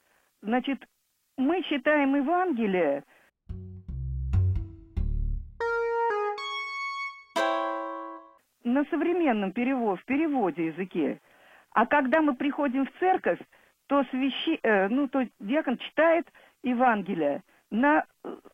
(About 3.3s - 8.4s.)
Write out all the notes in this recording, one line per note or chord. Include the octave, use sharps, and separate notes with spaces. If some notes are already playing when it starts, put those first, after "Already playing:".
F#2
C2
F#2
E4
D1
A#4
G#4
C#6
E4 C5 C#5 G5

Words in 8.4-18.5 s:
на современном переводе, в переводе языке. А когда мы приходим в церковь, то, свящи... э, ну, то диакон читает Евангелие на э,